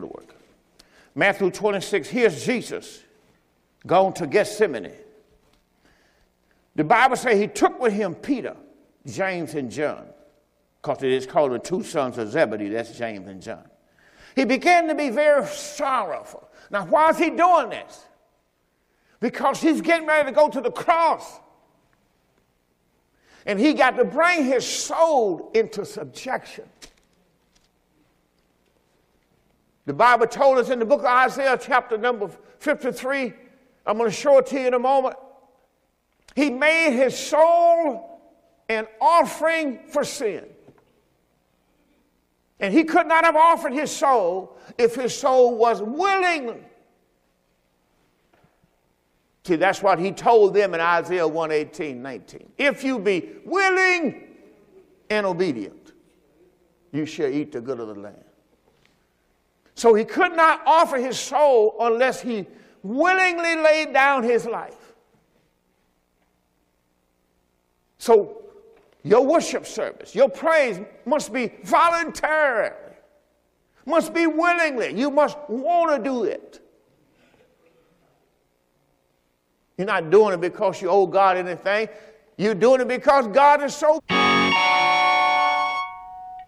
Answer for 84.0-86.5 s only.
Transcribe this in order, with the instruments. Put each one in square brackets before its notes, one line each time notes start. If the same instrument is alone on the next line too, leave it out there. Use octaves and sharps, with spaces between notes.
[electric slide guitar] F#3 A#3 C#4 [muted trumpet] G#4 [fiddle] C#6
[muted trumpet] D4 [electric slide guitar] F#5 A#5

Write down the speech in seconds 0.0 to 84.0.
to work. Matthew 26, here's Jesus going to Gethsemane. The Bible says he took with him Peter, James, and John, because it is called the two sons of Zebedee, that's James and John. He began to be very sorrowful. Now, why is he doing this? Because he's getting ready to go to the cross. And he got to bring his soul into subjection. The Bible told us in the book of Isaiah, chapter number 53, I'm going to show it to you in a moment. He made his soul an offering for sin. And he could not have offered his soul if his soul was willing. See, that's what he told them in Isaiah 118, 19. If you be willing and obedient, you shall eat the good of the land. So he could not offer his soul unless he willingly laid down his life. So your worship service, your praise must be voluntarily, must be willingly. You must want to do it. You're not doing it because you owe God anything. You're doing it because God is so